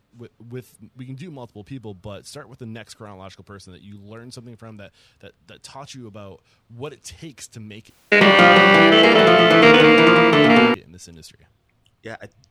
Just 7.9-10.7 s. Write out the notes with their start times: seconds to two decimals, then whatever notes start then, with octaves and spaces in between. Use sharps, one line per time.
8.12 G#3
8.21 F#3 G3
8.39 F3
8.56 F#3
8.74 E3
8.92 A3
9.03 G#3 A#3
9.12 G3
9.15 F#3 A3
9.27 F3
9.39 F3
9.50 E3
9.62 D#3 A#3
9.73 B3
9.80 D#3 A#3
9.98 E3
10.07 F3
10.16 E3
10.32 D3 A3
10.44 A#2
10.49 A#3
10.56 B2